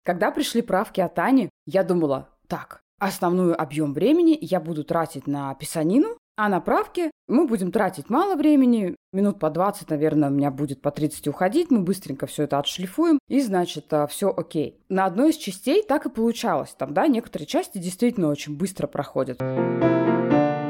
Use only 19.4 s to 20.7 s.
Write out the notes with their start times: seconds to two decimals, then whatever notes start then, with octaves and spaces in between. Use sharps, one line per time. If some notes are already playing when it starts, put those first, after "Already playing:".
Already playing: C3
19.56 F3 A#3
19.81 C3 E4
20.05 F3 A#3
20.30 D3 D4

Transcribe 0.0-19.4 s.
Когда пришли правки от Ани, я думала, так, основной объем времени я буду тратить на писанину, а на правки мы будем тратить мало времени, минут по 20, наверное, у меня будет по 30 уходить, мы быстренько все это отшлифуем, и, значит, а, все окей. На одной из частей так и получалось. Там, да, некоторые части действительно очень быстро проходят.